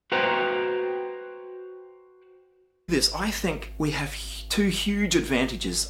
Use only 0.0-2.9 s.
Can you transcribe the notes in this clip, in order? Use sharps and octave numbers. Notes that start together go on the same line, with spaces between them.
F#4 B4 C5 G5 A#5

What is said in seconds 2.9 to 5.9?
this, I think we have two huge advantages